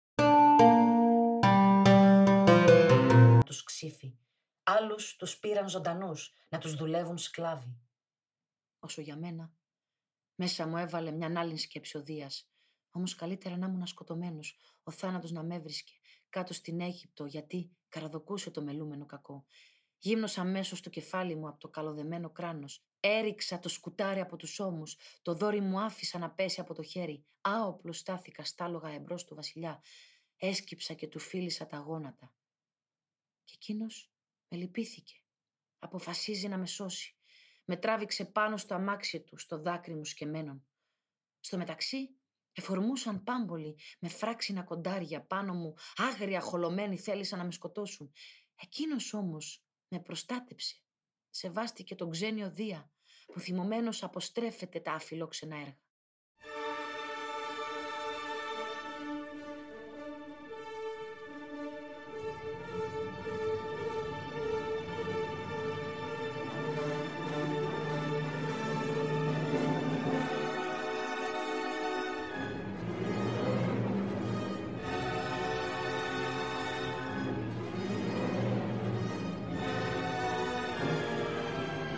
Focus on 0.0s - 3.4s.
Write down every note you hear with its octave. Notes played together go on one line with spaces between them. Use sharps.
D4
A#3
G3
G3
G3
F3
E3
C3
A#2